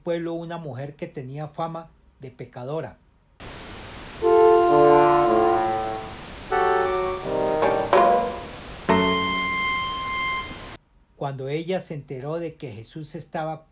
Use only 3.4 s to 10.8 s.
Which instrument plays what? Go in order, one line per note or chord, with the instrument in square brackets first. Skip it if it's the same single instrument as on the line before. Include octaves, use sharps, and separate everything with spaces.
[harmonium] F4 [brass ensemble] G4 A4
[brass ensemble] D3
A2
[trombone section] F#3 F#4 [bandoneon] G4 A4 F#5
[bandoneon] D6
[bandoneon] C3 G3 [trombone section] D#3
[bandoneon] A2 [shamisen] G3 C#4 D4
[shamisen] F#3 G#3 F4 [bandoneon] A#3 [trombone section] B4
[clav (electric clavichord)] F#2 A3 A#5 [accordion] C6